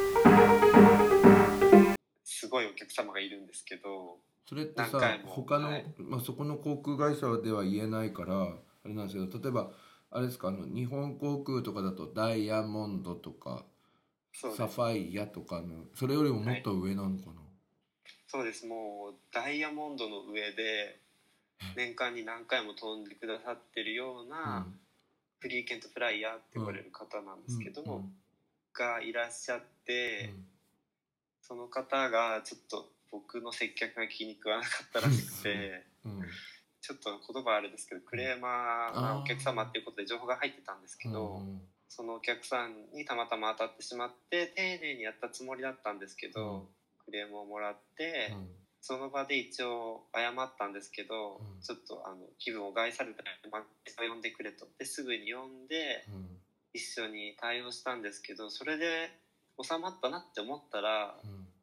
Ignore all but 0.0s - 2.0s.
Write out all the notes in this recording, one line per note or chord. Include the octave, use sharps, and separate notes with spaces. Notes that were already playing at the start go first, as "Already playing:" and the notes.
Already playing: G4
A#4
A#1 G#2 G3 G#4
A#4
A#4
G#4
A#1 G#2 G3 A#4
A#4
G#4
G4
A#1 G#2 G3
G4
G3 F4